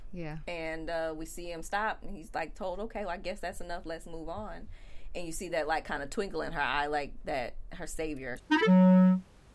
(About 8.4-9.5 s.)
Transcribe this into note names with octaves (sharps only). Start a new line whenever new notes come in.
D#4
E4
A4
F#3